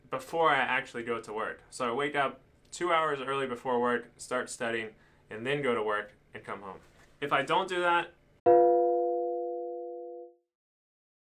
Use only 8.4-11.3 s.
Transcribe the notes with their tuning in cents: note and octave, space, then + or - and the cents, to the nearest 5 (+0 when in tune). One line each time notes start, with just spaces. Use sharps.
F4 +0 B4 +0 F5 +0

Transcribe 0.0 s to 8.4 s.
before I actually go to work. So I wake up two hours early before work, start studying, and then go to work and come home. If I don't do that,